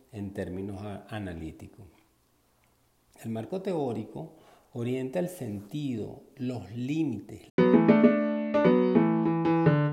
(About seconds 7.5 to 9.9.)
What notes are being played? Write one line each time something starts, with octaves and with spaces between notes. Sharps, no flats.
F#3 B3
E3 A3
A3 D4
A3 D4
D4
F#3 B3
E3 A3
E3
E3
D3